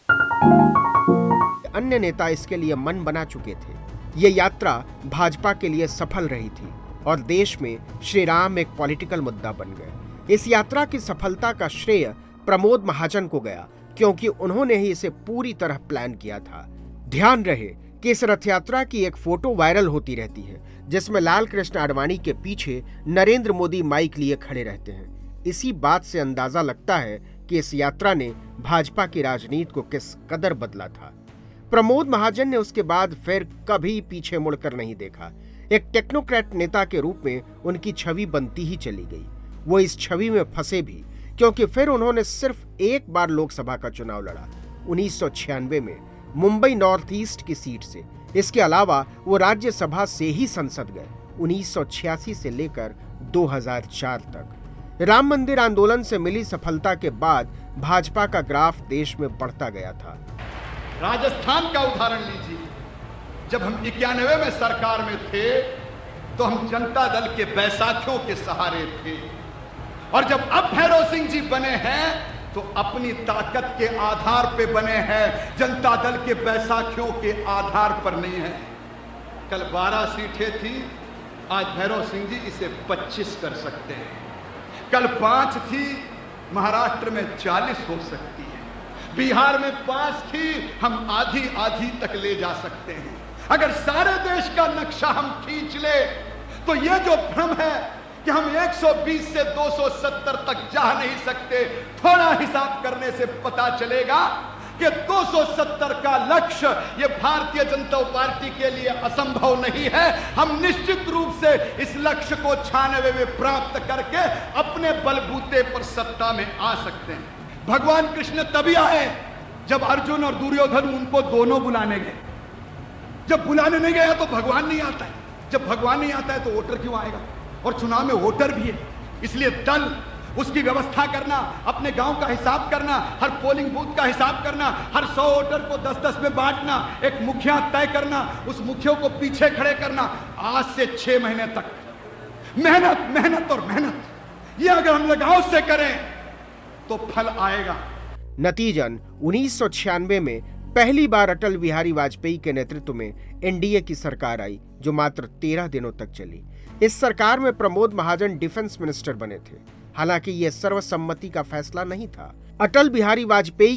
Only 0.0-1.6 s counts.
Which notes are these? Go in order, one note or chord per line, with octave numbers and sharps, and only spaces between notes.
F6
F6
A#5
D#2 D#3 G#3 F4 G#5
F5
G#5
C#6
A#5
C#6
A#2 F3 A#3 F4
A#5
C#6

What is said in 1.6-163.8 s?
अन्य नेता इसके लिए मन बना चुके थे। ये यात्रा भाजपा के लिए सफल रही थी और देश में श्री राम एक पॉलिटिकल मुद्दा बन गए। इस यात्रा की सफलता का श्रेय प्रमोद महाजन को गया, क्योंकि उन्होंने ही इसे पूरी तरह प्लान किया था। ध्यान रहे कि इस रथ यात्रा की एक फ़ोटो वायरल होती रहती है, जिसमें लाल कृष्ण आडवाणी के पीछे नरेंद्र मोदी माइक लिए खड़े रहते हैं। इसी बात से अंदाज़ा लगता है कि इस यात्रा ने भाजपा की राजनीति को किस कदर बदला था। प्रमोद महाजन ने उसके बाद फिर कभी पीछे मुड़कर नहीं देखा। एक टेक्नोक्रेट नेता के रूप में उनकी छवि बनती ही चली गई। वो इस छवि में फंसे भी, क्योंकि फिर उन्होंने सिर्फ़ एक बार लोकसभा का चुनाव लड़ा, उन्नीस सौ छियानवे में। मुंबई नॉर्थ ईस्ट की सीट से। इसके अलावा वो राज्यसभा से ही संसद गए 1986 से लेकर 2004 तक। राम मंदिर आंदोलन से मिली सफलता के बाद भाजपा का ग्राफ देश में बढ़ता गया था। राजस्थान का उदाहरण लीजिए। जब हम इक्यानवे में सरकार में थे तो हम जनता दल के बैसाखियों के सहारे थे। और जब अब भैरव सिंह जी बने हैं तो अपनी ताकत के आधार पे बने हैं। जनता दल के बैसाखियों के आधार पर नहीं है। कल 12 सीटें थी, आज भैरव सिंह जी इसे 25 कर सकते हैं। कल पाँच थी, महाराष्ट्र में 40 हो सकती है। बिहार में पाँच थी, हम आधी आधी तक ले जा सकते हैं। अगर सारे देश का नक्शा हम खींच ले तो ये जो भ्रम है कि हम 120 से 270 तक जा नहीं सकते। थोड़ा हिसाब करने से पता चलेगा कि 270 का लक्ष्य ये भारतीय जनता पार्टी के लिए असंभव नहीं है। हम निश्चित रूप से इस लक्ष्य को छानवे में प्राप्त करके अपने बलबूते पर सत्ता में आ सकते हैं। भगवान कृष्ण तभी आए जब अर्जुन और दुर्योधन उनको दोनों बुलाने गए। जब बुलाने नहीं गया तो भगवान नहीं आता है। जब भगवान नहीं आता है तो वोटर क्यों आएगा? और चुनाव में वोटर भी है। इसलिए दल, उसकी व्यवस्था करना, अपने गाँव का हिसाब करना, हर पोलिंग बूथ का हिसाब करना, हर सौ वोटर को दस दस में बांटना, एक मुखिया तय करना, उस मुखियों को पीछे खड़े करना, आज से छह महीने तक। मेहनत मेहनत और मेहनत, ये अगर हम लगाव से करें तो फल आएगा। नतीजन, उन्नीस सौ छियानवे में पहली बार अटल बिहारी वाजपेयी के नेतृत्व में एनडीए की सरकार आई, जो मात्र तेरह दिनों तक चली। इस सरकार में प्रमोद महाजन डिफेंस मिनिस्टर बने थे। हालाँकि यह सर्वसम्मति का फैसला नहीं था। अटल बिहारी वाजपेयी